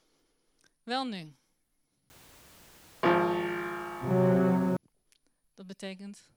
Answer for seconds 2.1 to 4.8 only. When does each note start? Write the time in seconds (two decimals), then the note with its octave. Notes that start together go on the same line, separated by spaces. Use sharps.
3.03 G#1 F3
4.03 C3 F#3